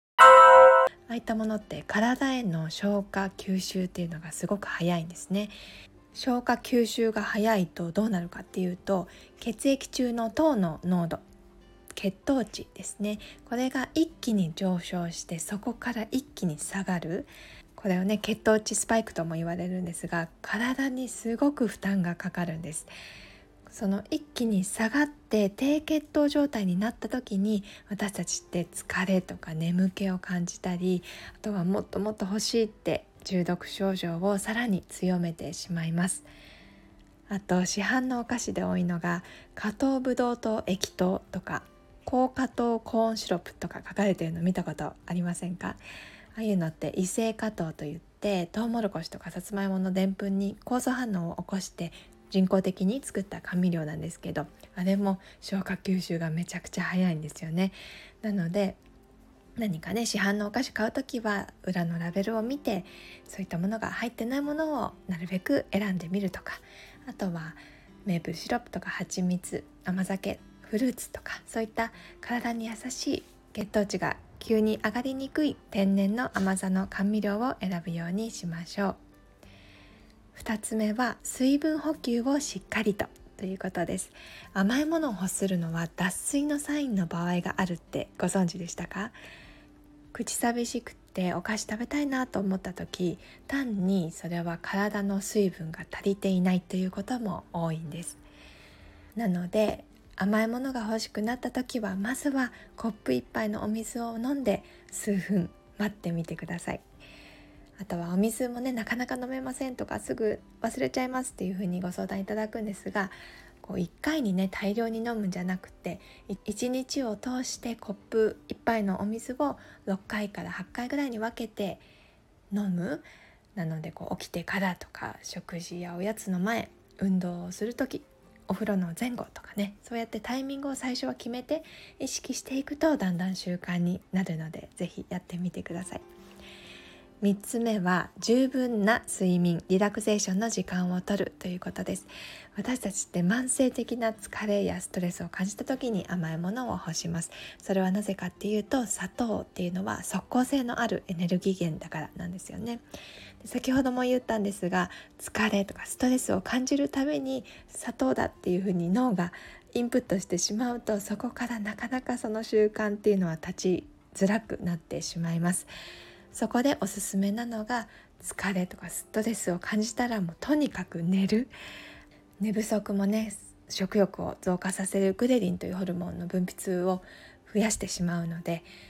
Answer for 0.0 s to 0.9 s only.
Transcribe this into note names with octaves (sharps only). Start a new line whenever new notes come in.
C5 E5 F#5 A#5 B5